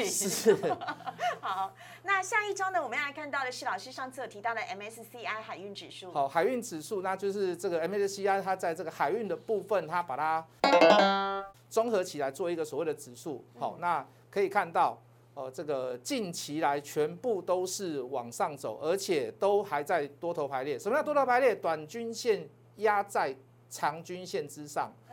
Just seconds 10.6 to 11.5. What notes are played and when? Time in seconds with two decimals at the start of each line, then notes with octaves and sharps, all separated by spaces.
10.64 C#4
10.72 F3
10.81 E3
10.90 G#3
10.99 G3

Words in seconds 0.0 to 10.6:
是。好，那下一周呢，我们要来看到的是老师上次有提到的 MSCI 海运指数。好，海运指数，那就是这个 MSCI 它在这个海运的部分，它把它